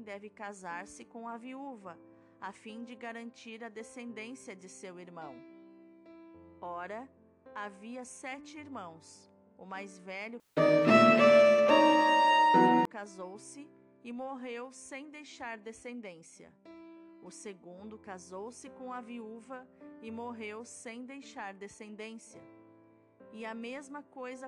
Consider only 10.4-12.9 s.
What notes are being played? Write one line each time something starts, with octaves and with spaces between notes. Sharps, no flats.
D#3 D#4 D5
A#2 A3 E5
D5
D#4 C#5 A#5
E3 F#3 B3